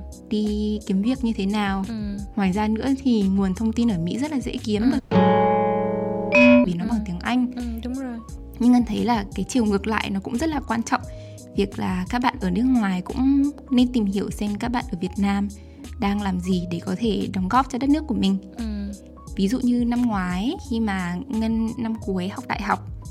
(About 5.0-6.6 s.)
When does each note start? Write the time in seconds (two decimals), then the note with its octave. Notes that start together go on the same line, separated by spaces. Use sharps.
5.11 A2 F#3 G#3
6.32 B3 D5